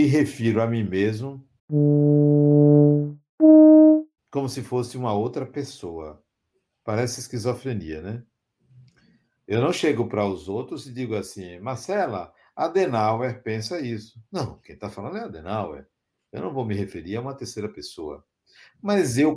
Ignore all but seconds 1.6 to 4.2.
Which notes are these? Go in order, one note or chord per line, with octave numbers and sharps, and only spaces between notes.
D3
D#4